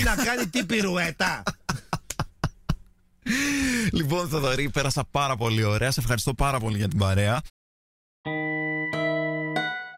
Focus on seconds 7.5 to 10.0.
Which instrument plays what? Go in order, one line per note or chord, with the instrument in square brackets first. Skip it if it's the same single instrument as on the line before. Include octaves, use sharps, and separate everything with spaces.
[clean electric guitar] D#3 [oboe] B5
[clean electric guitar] D#3 [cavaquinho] E5
[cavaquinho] F#5